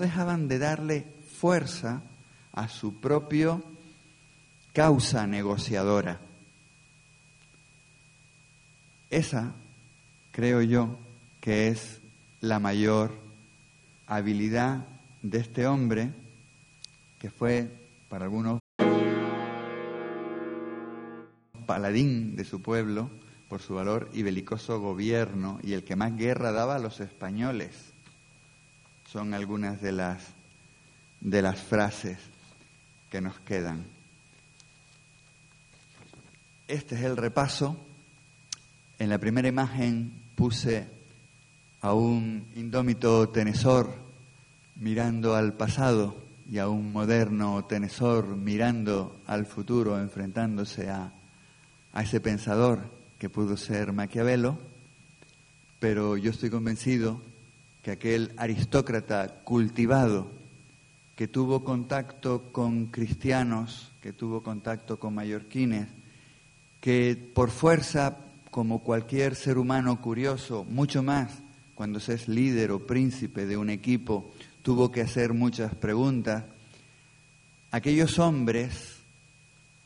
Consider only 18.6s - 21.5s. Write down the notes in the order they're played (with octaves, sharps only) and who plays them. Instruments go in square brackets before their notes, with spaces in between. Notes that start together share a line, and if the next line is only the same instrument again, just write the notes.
[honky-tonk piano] A#2 E3 G#3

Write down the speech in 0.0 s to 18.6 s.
dejaban de darle fuerza a su propio causa negociadora. Esa creo yo que es la mayor habilidad de este hombre, que fue para algunos